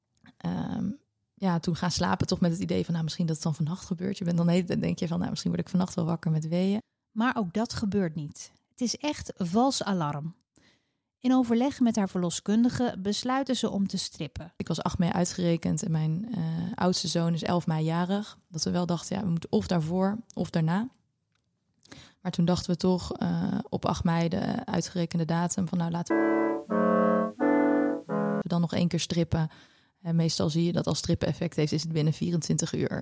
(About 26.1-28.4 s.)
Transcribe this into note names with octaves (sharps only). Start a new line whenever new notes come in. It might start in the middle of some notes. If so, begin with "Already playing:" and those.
Already playing: F#2 D3 A3 E4
G#2 F#3 A3
A2 E3 B3 D4
C#3 E3 G#3